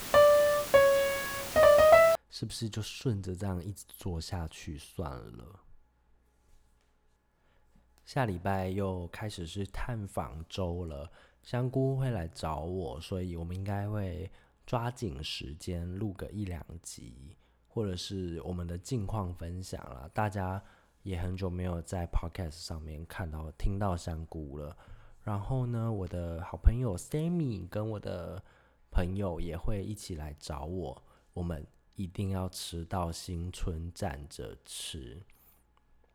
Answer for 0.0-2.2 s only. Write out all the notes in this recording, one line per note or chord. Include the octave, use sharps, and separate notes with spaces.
D5
C#5
D#5
D5
D#5
E5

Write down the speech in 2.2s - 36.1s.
是不是就顺着这样一直做下去算了？下礼拜又开始是探访周了，香菇会来找我，所以我们应该会抓紧时间录个一两集，或者是我们的近况分享了。大家 也很久没有在 Podcast 上面看到、听到香菇了。然后呢，我的好朋友 Sammy 跟我的 朋友也会一起来找我，我们。一定要吃到新春站着吃。